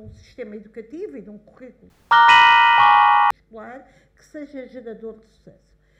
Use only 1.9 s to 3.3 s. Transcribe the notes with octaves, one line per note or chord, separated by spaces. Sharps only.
A#5 D6 F6 F#6 A#6 G7
B5 A#6 B6 D#7 E7 F#7
G#5 C#6 D6